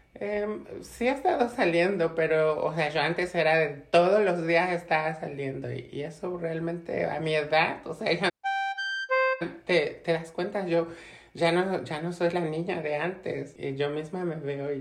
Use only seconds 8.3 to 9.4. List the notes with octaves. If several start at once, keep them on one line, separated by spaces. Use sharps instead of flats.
G5
G6
C5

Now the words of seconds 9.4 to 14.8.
te, te das cuenta, yo ya no, ya no soy la niña de antes y yo misma me veo y